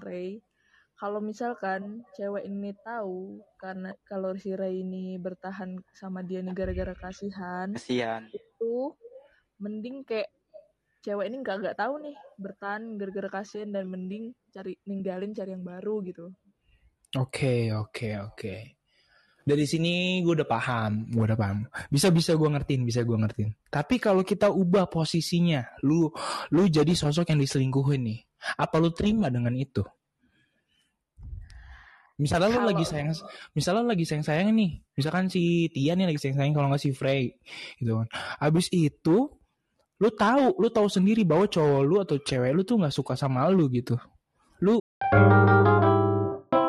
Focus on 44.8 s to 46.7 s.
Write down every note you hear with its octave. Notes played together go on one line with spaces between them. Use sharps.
G5
G#2 G3 C#5 F5
G4 A#4
G4 A#4
F4 G#4
E4 G4
C4 E4